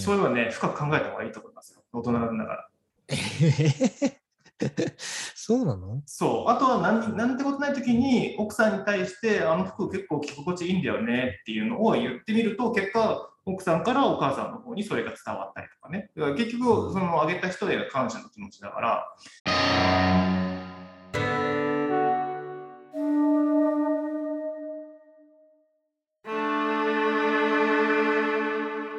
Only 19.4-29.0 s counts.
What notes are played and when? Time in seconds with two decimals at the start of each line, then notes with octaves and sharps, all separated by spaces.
19.47 F#2 D#5
21.14 D3 B3
21.90 F#4
22.93 D4 D#5
26.26 A3 D4